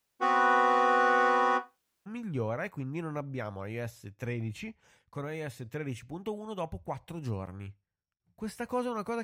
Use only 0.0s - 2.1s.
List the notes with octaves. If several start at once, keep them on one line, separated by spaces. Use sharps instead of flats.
B3 C4 F#4 B4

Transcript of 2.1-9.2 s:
migliora e quindi non abbiamo iOS 13 con iOS 13.1 dopo 4 giorni. Questa cosa è una cosa